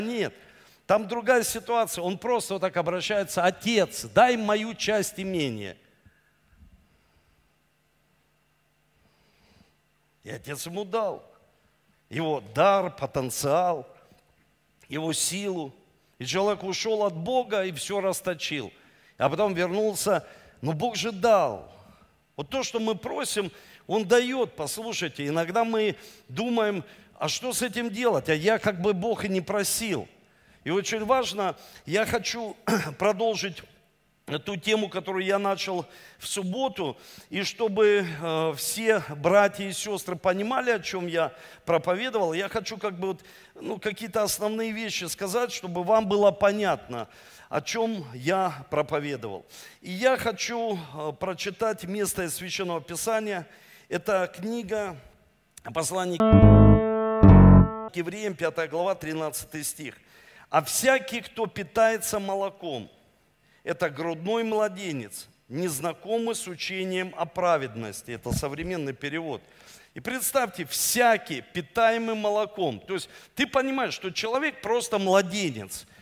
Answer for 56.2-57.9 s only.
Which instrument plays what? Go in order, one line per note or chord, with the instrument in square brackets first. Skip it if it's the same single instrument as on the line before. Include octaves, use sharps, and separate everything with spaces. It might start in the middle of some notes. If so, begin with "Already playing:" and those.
Already playing: [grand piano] A3
[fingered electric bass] G2
G#1 G#2
G2
F#1 F#2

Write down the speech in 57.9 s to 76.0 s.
к евреям, 5 глава, 13 стих. «А всякий, кто питается молоком, это грудной младенец, не знакомы с учением о праведности. Это современный перевод. И представьте, всякий питаемый молоком. То есть ты понимаешь, что человек просто младенец.